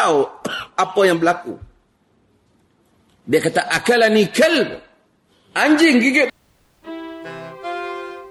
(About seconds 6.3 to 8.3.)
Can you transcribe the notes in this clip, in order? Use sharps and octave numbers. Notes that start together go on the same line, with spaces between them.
E4 G4
C3 E3 G4 C5
F4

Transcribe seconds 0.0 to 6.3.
tahu apa yang berlaku. Dia kata, akalani kalb. Anjing gigit